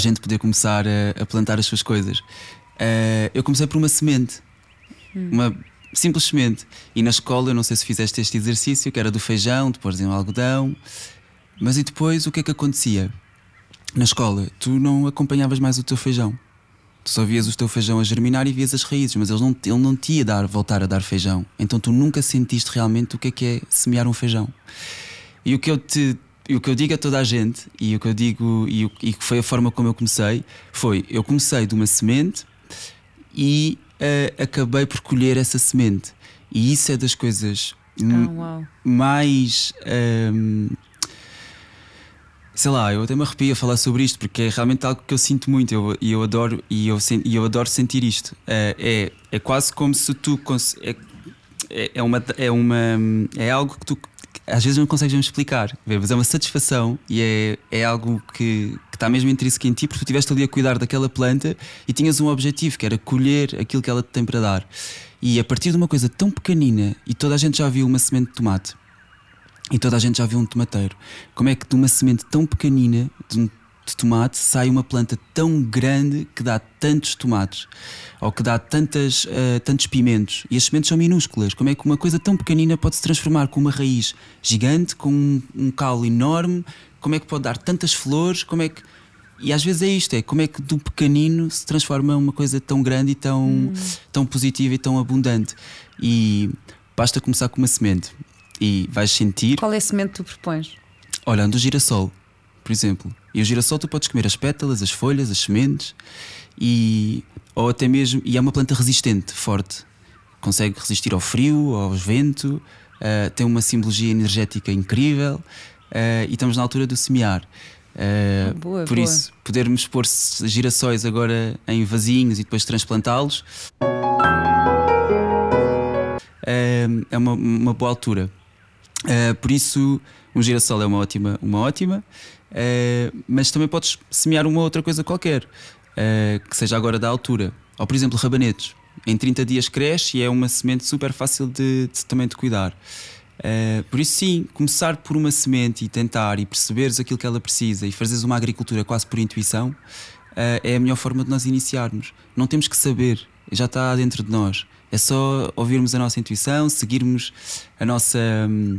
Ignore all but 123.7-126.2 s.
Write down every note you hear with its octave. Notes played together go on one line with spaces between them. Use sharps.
B2 C#5
G#5
E6
E2 G6
G#5
E2 B4
A#4
G#3 G#4
A#4
B2 B4
C#5